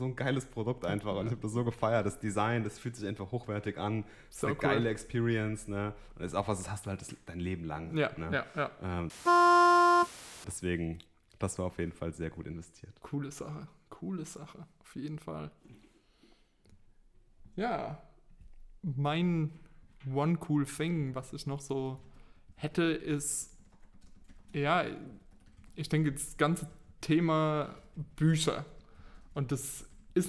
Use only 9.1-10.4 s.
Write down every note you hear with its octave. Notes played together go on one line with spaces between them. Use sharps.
F4